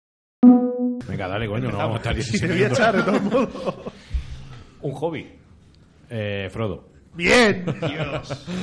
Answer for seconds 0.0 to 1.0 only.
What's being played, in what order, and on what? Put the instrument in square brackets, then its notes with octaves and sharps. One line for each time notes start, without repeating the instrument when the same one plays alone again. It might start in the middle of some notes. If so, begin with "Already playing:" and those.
[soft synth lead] B3